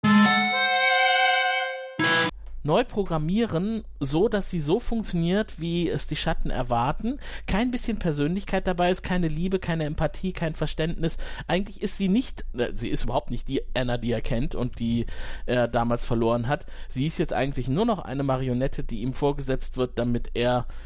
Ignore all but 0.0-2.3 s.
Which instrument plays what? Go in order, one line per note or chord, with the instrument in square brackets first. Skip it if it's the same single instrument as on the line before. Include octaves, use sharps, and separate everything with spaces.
[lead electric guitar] G#3 [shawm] A4
[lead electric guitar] F#5
[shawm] C5
[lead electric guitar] D#4 B4 [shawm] E4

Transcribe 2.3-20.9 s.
neu programmieren, so dass sie so funktioniert, wie es die Schatten erwarten. Kein bisschen Persönlichkeit dabei ist, keine Liebe, keine Empathie, kein Verständnis. Eigentlich ist sie nicht, äh, sie ist überhaupt nicht die Anna, die er kennt und die er damals verloren hat. Sie ist jetzt eigentlich nur noch eine Marionette, die ihm vorgesetzt wird, damit er